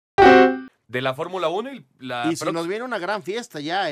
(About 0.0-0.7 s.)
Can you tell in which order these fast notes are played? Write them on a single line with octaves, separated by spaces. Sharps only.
G4 F#4 C4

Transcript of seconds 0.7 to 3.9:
de la Fórmula 1 y la y si prox- nos viene una gran fiesta ya,